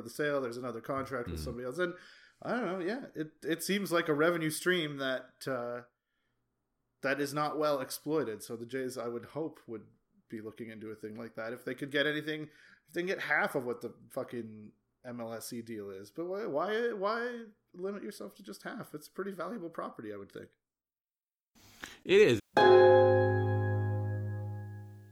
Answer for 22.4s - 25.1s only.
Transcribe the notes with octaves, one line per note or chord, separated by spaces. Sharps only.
G#2 G#3 B3 C4 F#4 G#4 G#5